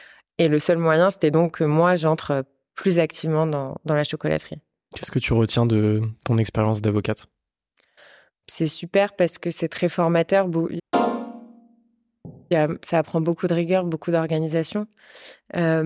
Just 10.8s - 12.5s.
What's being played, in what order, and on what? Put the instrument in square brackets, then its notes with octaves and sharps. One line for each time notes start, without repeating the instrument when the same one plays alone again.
[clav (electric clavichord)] G#3 A#3 B3 C#4 D#4 F4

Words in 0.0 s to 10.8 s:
Et le seul moyen, c'était donc que moi, j'entre plus activement dans, dans la chocolaterie. Qu'est-ce que tu retiens de ton expérience d'avocate? C'est super parce que c'est très formateur.